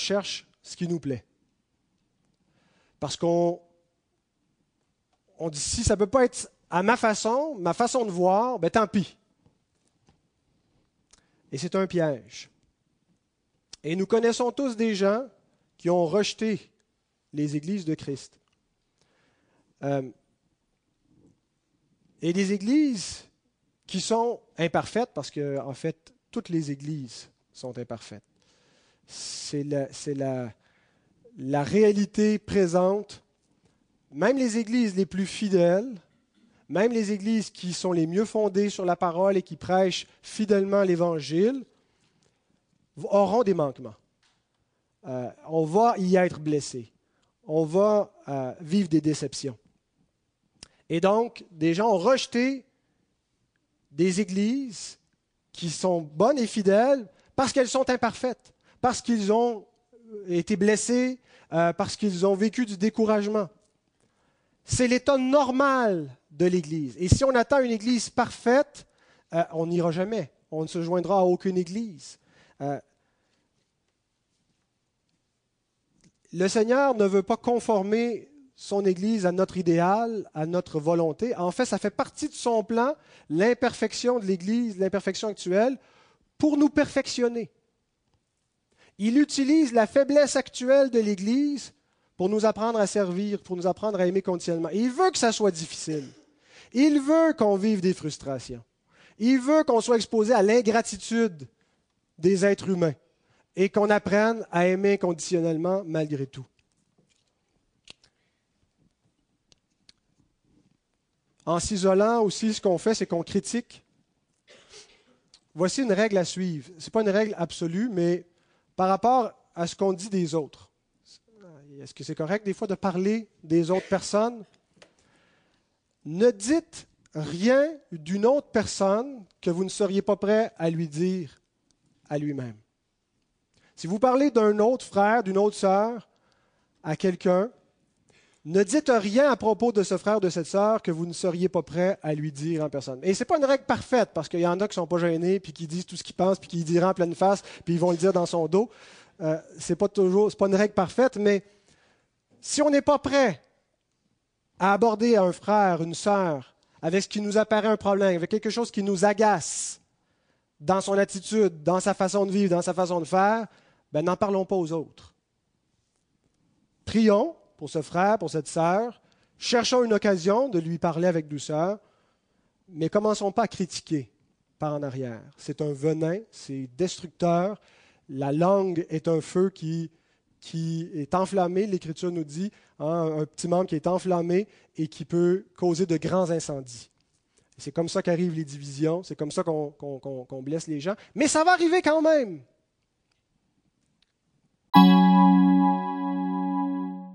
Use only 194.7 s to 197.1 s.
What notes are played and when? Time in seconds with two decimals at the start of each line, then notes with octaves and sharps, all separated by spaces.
194.74 F#3 C#4 G#5 B5